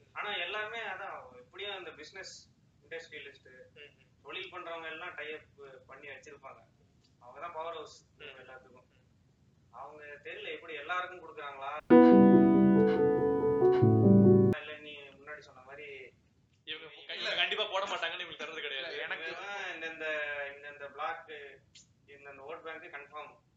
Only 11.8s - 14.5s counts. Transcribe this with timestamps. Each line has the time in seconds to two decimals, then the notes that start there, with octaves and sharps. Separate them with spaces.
11.90 B3 E4
12.11 G3
12.33 E4
12.55 G3
12.76 A4
12.96 A4
13.18 A4
13.40 A4
13.61 F#4
13.81 A2
14.03 G3
14.24 F#4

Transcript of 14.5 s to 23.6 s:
இல்ல நீ முன்னாடி சொன்ன மாதிரி இவங்க இவங்க கண்டிப்பா போட மாட்டாங்கன்னு இவங்களுக்கு தரது கிடையாது. எனக்கு இந்தந்த இந்தந்த பிளாக் இந்தந்த ஓட் பேங்க் கன்ஃபார்ம்